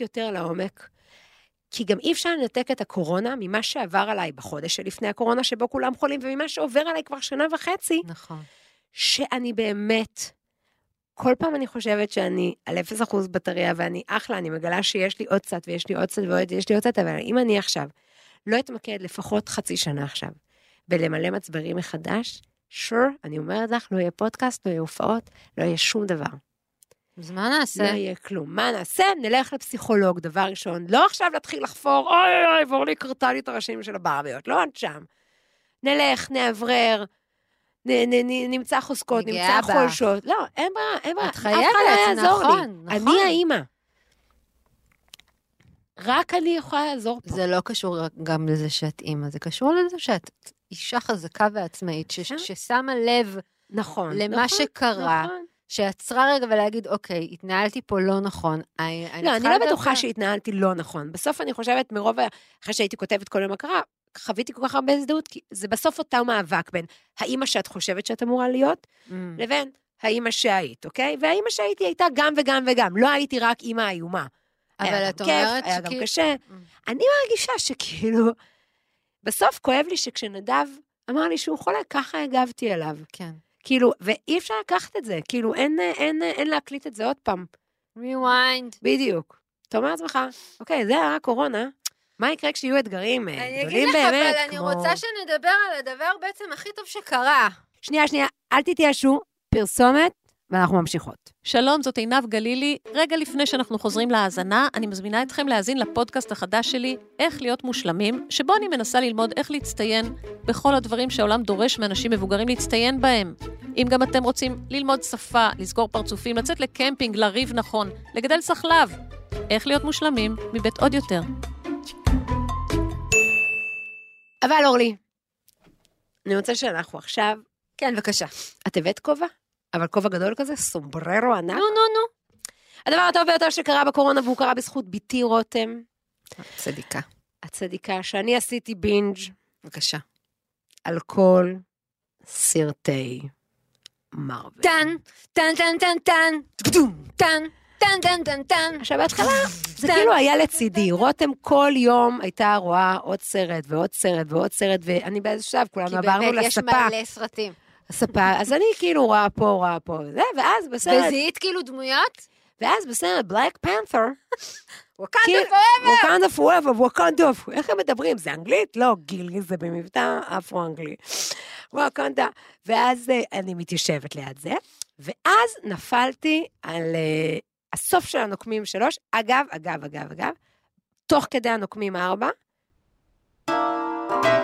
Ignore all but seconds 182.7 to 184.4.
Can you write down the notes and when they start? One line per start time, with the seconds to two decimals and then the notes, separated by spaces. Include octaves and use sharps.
183.48 A#3 D4 E4
184.09 G3 A#3 C4
184.23 B2 D#4 D5 E5 D6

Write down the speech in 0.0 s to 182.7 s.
יותר לעומק, כי גם אי אפשר לנתק את הקורונה ממה שעבר עליי בחודש שלפני הקורונה, שבו כולם חולים, וממה שעובר עליי כבר שנה וחצי, נכון. שאני באמת, כל פעם אני חושבת שאני על 0% בטריה ואני אחלה, אני מגלה שיש לי עוד קצת ויש לי עוד קצת ועוד יש לי עוד קצת, אבל אם אני עכשיו לא אתמקד לפחות חצי שנה עכשיו בלמלא מצברים מחדש, sure, אני אומרת לך, לא יהיה פודקאסט, לא יהיה הופעות, לא יהיה שום דבר. אז מה לא נעשה? יהיה כלום. מה נעשה? נלך לפסיכולוג, דבר ראשון. לא עכשיו להתחיל לחפור, אוי אוי אוי, ואורלי קרתה לי את הראשים של הברביות, לא עד שם. נלך, נאוורר, נ, נ, נ, נמצא חוזקות, נמצא בך. חולשות. לא, אין ברירה, אין ברירה. את לא חייבת, לי. נכון, נכון. אני האימא. רק אני יכולה לעזור פה. זה לא קשור גם לזה שאת אימא, זה קשור לזה שאת אישה חזקה ועצמאית, ש- בסדר. ששמה לב נכון. למה נכון, שקרה. נכון. שעצרה רגע ולהגיד, אוקיי, התנהלתי פה לא נכון. אני, לא, אני לא בטוחה שהתנהלתי לא נכון. בסוף אני חושבת, מרוב, אחרי שהייתי כותבת כל יום מה קרה, חוויתי כל כך הרבה הזדהות, כי זה בסוף אותו מאבק בין האימא שאת חושבת שאת אמורה להיות, Mm. לבין האימא שהיית, אוקיי? והאימא שהייתי הייתה גם וגם וגם, לא הייתי רק אימא איומה. אבל היה את גם כיף, אומרת היה גם שכאילו- קשה. אני מרגישה שכאילו, בסוף כואב לי שכשנדב אמר לי שהוא חולה, ככה הגבתי אליו. כן. כאילו, ואי אפשר לקחת את זה, כאילו, אין, אין, אין להקליט את זה עוד פעם. rewind. בדיוק. אתה אומר לעצמך, אוקיי, זה היה קורונה, מה יקרה כשיהיו אתגרים אה, אני גדולים אגיד לך, באמת, אבל אני כמו... רוצה שנדבר על הדבר בעצם הכי טוב שקרה. שנייה, שנייה, אל תתייאשו, פרסומת, ואנחנו ממשיכות. שלום, זאת עינב גלילי. רגע לפני שאנחנו חוזרים להאזנה, אני מזמינה אתכם להאזין לפודקאסט החדש שלי, איך להיות מושלמים, שבו אני מנסה ללמוד איך להצטיין בכל הדברים שהעולם דורש מאנשים מבוגרים להצטיין בהם. אם גם אתם רוצים ללמוד שפה, לסגור פרצופים, לצאת לקמפינג, לריב נכון, לגדל סחלב, איך להיות מושלמים מבית עוד יותר. אבל אורלי, אני רוצה שאנחנו עכשיו, כן, בבקשה. את הבאת כובע? אבל כובע גדול כזה, סומבררו ענק. נו, נו, נו. הדבר הטוב ביותר שקרה בקורונה, והוא קרה בזכות בתי רותם, צדיקה. הצדיקה, שאני עשיתי בינג' בבקשה. על כל סרטי מרוויל. טן, טן, טן, טן, טן, טקדום, טן, טן, טן, טן, טן. עכשיו בהתחלה זה. כאילו היה לצידי, רותם כל יום הייתה רואה עוד סרט ועוד סרט ועוד סרט, ואני באיזה שלב, כי כולנו עברנו באמת יש לספה, מלא סרטים. הספה, אז אני כאילו רואה פה, רואה פה, וזה, ואז בסרט, וזיהית כאילו דמויות? ואז בסרט בלק פנת'ר, ווקנדה פורבר. ווקנדה פוראבר, ווקנדה, איך הם מדברים? זה אנגלית? לא, גילי זה במבטא אפרו-אנגלי. ווקנדה. ואז אה, אני מתיישבת ליד זה, ואז נפלתי על אה, הסוף של הנוקמים שלוש. אגב, אגב, אגב, אגב, תוך כדי הנוקמים ארבע,